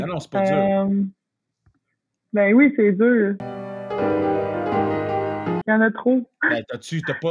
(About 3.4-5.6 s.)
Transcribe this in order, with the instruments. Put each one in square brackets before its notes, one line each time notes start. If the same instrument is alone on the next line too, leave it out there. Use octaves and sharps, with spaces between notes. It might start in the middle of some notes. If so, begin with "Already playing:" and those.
Already playing: [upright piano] B2 G3 D5
G#4
G#2 D#3 G3 B4
B4
G4
D#4
F4
G#4
G#2 D#3 G#3 G4
D#5
G4
F3 G#4